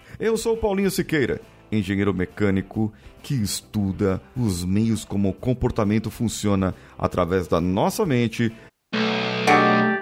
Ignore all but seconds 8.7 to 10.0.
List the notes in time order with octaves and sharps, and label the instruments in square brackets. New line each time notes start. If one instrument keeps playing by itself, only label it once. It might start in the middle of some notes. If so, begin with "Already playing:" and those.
[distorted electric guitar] B1 [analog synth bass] A3
[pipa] D3 F#3 G#3 [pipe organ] G4 D5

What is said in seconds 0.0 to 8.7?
Eu sou Paulinho Siqueira, engenheiro mecânico que estuda os meios como o comportamento funciona através da nossa mente